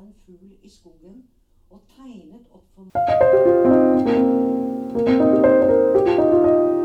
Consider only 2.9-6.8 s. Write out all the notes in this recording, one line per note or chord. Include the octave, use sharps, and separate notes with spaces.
F5
D#5
C5
G4
F4
C4
D#4
C4
A#3
C4
A#3
C4
D#4
G4
C5
C5
A#4
G4
F4
D#4
F4
D#5